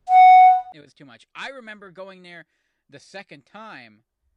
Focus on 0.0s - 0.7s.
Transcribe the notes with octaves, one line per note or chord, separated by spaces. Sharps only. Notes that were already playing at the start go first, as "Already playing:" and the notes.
F#5